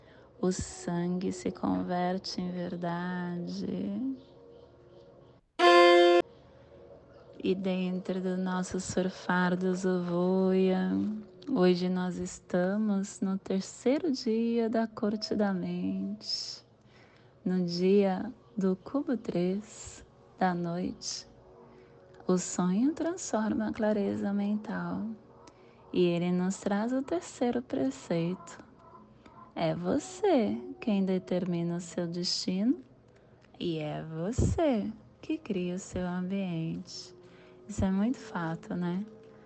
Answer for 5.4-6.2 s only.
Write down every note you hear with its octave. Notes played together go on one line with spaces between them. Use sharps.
F4 C5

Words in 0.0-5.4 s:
o sangue se converte em verdade.